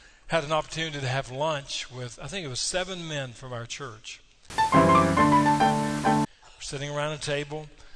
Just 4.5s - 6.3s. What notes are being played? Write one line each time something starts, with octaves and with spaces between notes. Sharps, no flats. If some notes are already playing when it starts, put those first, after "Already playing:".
A5
F#2 E3 G3 C4 E4 C6
C6
D6
D3 A3 D4 C6
B5
A5
D3 A3 D4 G5
D3 A3 D4 G5